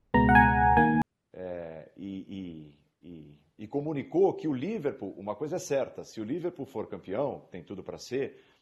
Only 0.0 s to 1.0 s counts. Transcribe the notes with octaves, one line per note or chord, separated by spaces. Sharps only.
C#2 B2 G#3 B3 A#5
F#5
G#5
D#3 A#3 G#5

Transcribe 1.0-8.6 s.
é, e, e, e, e comunicou que o Liverpool, uma coisa é certa, se o Liverpool for campeão, tem tudo para ser,